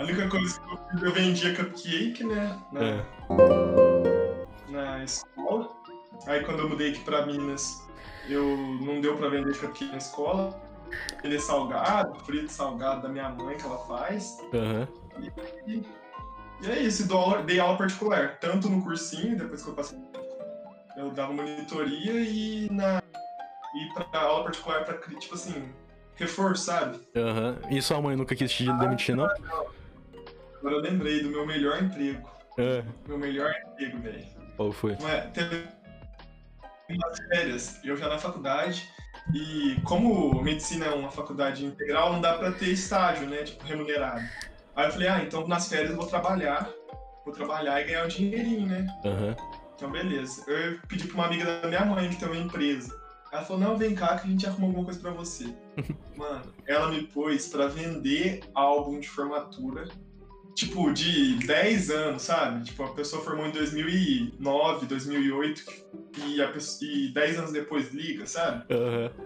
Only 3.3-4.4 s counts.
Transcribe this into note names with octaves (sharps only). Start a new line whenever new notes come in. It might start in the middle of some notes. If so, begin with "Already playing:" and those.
Already playing: F2 G3
C5
D5
C5
A#4